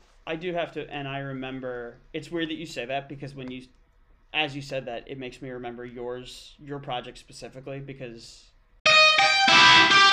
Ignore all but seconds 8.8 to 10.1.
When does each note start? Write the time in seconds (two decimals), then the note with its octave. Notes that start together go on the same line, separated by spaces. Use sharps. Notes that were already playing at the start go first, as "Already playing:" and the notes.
8.86 D#5
9.19 G5
9.48 E4 G4
9.91 G4